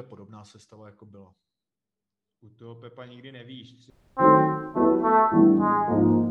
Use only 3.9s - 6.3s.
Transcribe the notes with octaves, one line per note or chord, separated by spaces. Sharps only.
D#3 F#3 A3 C4
F#3 A3 B3 E4 G4 B4
A3
A2 E3 G3 B3 D4
G#3
G#2 F3 A#3 D#4